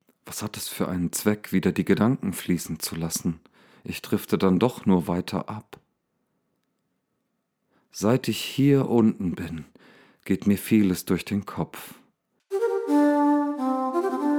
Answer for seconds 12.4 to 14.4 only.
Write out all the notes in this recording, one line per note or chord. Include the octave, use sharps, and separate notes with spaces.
G4
A#4
G4
D4
C4
F4
G4
C4
D4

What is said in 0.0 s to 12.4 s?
Was hat es für einen Zweck, wieder die Gedanken fließen zu lassen? Ich drifte dann doch nur weiter ab. Seit ich hier unten bin, geht mir vieles durch den Kopf.